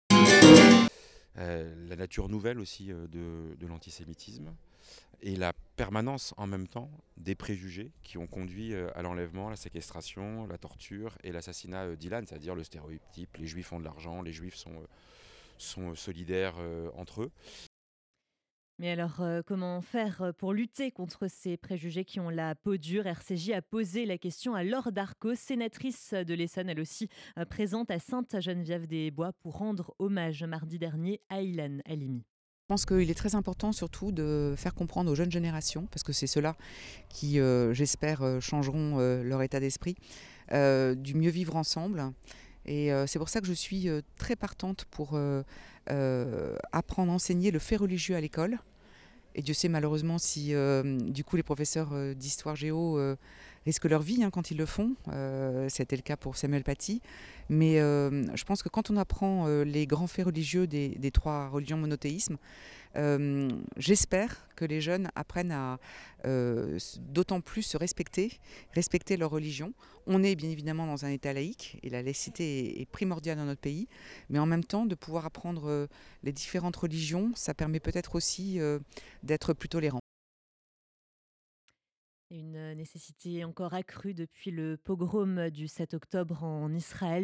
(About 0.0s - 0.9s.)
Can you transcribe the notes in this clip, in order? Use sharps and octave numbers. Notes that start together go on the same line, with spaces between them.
G#3 B3 F4
G3 E4 F#4 D5
D3 F#3 B3 D#4 A#4 C5
G3 A#3 C#4 D4 F#4 G4
C4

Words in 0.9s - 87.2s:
la nature nouvelle aussi de l'antisémitisme et la permanence en même temps des préjugés qui ont conduit à l'enlèvement, la séquestration, la torture et l'assassinat d'Ilan, c'est-à-dire le stéréotype, les juifs ont de l'argent, les juifs sont, sont solidaires entre eux. Mais alors, euh, comment faire euh, pour lutter contre ces préjugés qui ont la peau dure? RCJ a posé la question à Laure Darco, sénatrice de l'Essonne, elle aussi euh, présente à Sainte-Geneviève-des-Bois pour rendre hommage mardi dernier à Ilan Halimi. Je pense qu'il est très important surtout de faire comprendre aux jeunes générations, parce que c'est ceux-là qui, j'espère, changeront leur état d'esprit, du mieux vivre ensemble. Et c'est pour ça que je suis très partante pour apprendre, enseigner le fait religieux à l'école. Et Dieu sait malheureusement si euh, du coup les professeurs euh, d'histoire géo euh, risquent leur vie hein, quand ils le font. C'était le cas pour Samuel Paty. Mais je pense que quand on apprend les grands faits religieux des, trois religions monothéismes, j'espère que les jeunes apprennent à d'autant plus se respecter, respecter leur religion. On est bien évidemment dans un état laïque et la laïcité est primordiale dans notre pays, mais en même temps de pouvoir apprendre les différentes religions, ça permet peut-être aussi d'être plus tolérant. Une nécessité encore accrue depuis le pogrom du 7 octobre en Israël.